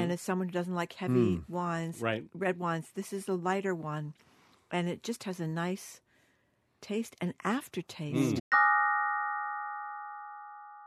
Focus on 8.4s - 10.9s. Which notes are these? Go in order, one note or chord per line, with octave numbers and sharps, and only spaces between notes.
G#5 D6 D#6 F6 F#6 A#6